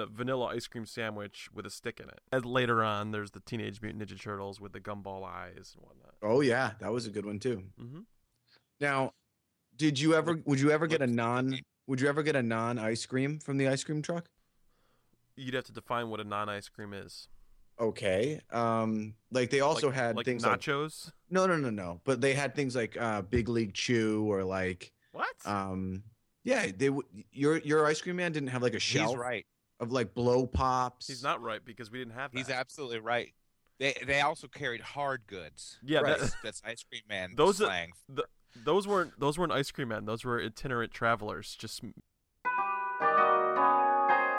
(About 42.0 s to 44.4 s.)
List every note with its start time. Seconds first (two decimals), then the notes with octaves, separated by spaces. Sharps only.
42.45 B4
42.58 G4
43.00 D#3 G4 D5 D#5
43.17 A#3 F#4 D#5
43.56 B3 C#4 G#4
44.08 G#4 C5 G5 A#5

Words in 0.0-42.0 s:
vanilla ice cream sandwich with a stick in it. And later on, there's the Teenage Mutant Ninja Turtles with the gumball eyes and whatnot. Oh yeah, that was a good one too. Mm-hmm. Now, did you ever? Would you ever get a non? Would you ever get a non ice cream from the ice cream truck? You'd have to define what a non-ice cream is. Okay. Um, like they also like, had like things like nachos. no, no, no, no. But they had things like uh, Big League Chew or like what? um, yeah. They would your your ice cream man didn't have like a shelf He's right. of like blow pops. He's not right because we didn't have that. He's absolutely right. They they also carried hard goods. Yeah, Right. that- That's ice cream man Those are- slang. th- those weren't those weren't ice cream men. Those were itinerant travelers just m-